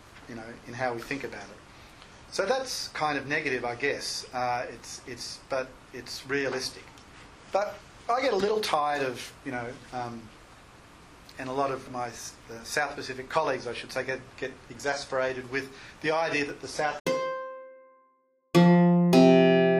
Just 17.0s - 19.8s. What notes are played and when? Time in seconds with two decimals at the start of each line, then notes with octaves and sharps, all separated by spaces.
17.07 C5
18.55 F3
19.13 C3